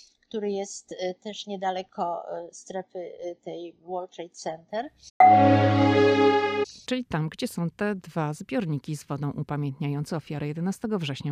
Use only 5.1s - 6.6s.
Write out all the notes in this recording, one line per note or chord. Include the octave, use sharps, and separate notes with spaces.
G#2 C#4 F#5
G#4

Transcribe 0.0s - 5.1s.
który jest też niedaleko strefy tej World Trade Center.